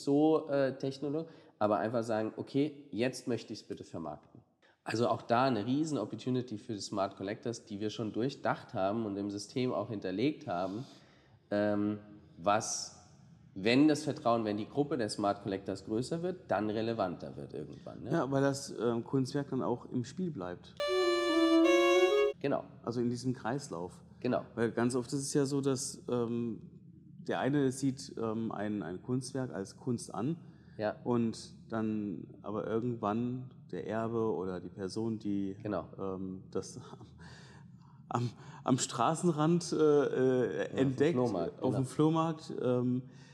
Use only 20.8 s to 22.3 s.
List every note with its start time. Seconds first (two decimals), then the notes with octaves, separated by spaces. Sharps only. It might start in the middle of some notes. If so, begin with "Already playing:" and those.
Already playing: D5
20.88 F#4
21.03 F4
21.29 D#4
21.34 E4
21.49 E4
21.64 F4 C#5
21.95 F#4
22.09 G#4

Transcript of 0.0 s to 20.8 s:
so äh, technologisch, aber einfach sagen, okay, jetzt möchte ich es bitte vermarkten. Also auch da eine riesen Opportunity für die Smart Collectors, die wir schon durchdacht haben und im System auch hinterlegt haben, ähm, was, wenn das Vertrauen, wenn die Gruppe der Smart Collectors größer wird, dann relevanter wird irgendwann. Ne? Ja, weil das ähm, Kunstwerk dann auch im Spiel bleibt.